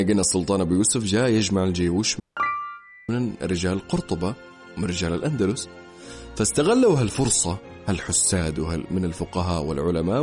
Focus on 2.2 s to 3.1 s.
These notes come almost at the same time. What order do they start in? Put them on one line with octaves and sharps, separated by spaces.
F6 D6 B6 D7